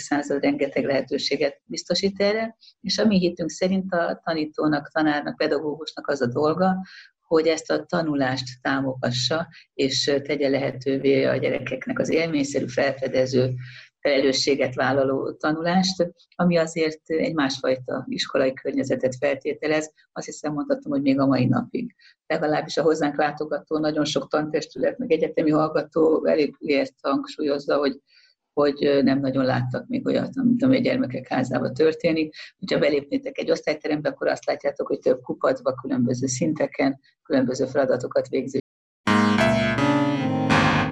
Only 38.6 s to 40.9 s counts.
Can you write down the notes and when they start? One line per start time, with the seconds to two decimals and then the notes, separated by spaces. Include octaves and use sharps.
39.07 G#2 G#3 A#3
39.38 C#2 A#2 G#3 E5
39.78 C#3 D4
40.18 A2 D#3 C4
40.50 G1 D#2 G#2